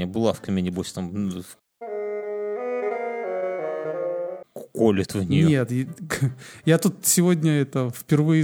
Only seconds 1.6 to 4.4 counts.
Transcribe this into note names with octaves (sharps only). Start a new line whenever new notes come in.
A#3
G#3
G#3
B3
G#3
A#3
F#3
F#3
D#3
D#3
F3
F#3